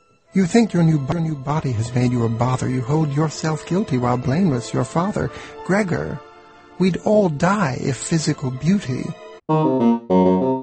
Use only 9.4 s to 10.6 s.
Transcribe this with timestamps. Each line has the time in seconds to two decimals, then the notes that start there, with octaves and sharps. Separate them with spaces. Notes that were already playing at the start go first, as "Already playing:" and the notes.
9.49 D#3
9.64 C3
9.79 A#2
10.10 F#2
10.25 F#2
10.41 C3